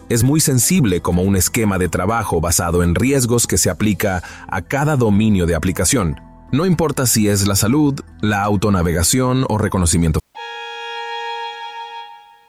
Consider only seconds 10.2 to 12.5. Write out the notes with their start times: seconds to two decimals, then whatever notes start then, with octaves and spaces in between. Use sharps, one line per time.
10.36 A#4 G#5